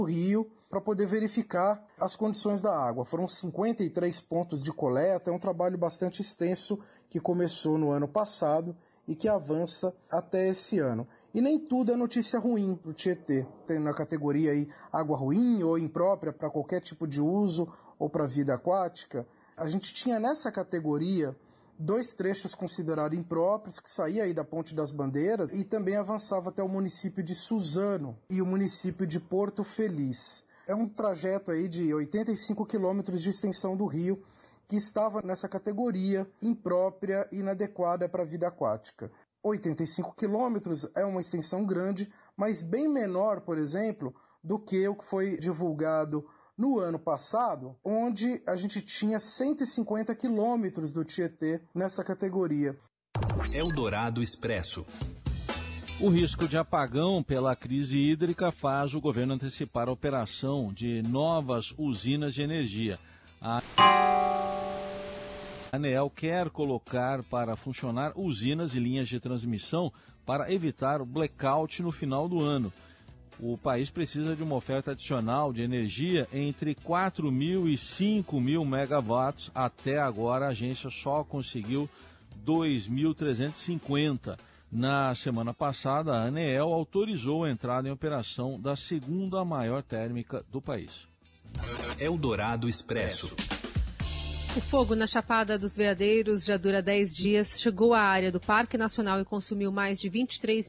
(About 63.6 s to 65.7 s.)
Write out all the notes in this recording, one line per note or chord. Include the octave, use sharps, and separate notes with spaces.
G3 F#4 G#4 C6